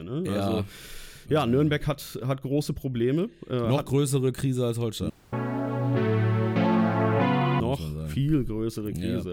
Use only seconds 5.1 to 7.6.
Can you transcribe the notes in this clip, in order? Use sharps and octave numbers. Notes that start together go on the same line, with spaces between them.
B2 A3 C#4
A2 F#3 A3
A2 F3 A3 C#4
C#3 F#3 B3 F4 B4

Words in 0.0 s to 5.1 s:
Ne? Ja. Also, ja, Nürnberg hat, hat große Probleme. Äh, noch größere Krise als Holstein.